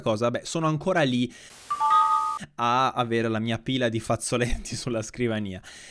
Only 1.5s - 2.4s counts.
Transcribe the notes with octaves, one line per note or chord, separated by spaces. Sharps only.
D6
A5
D#6
D6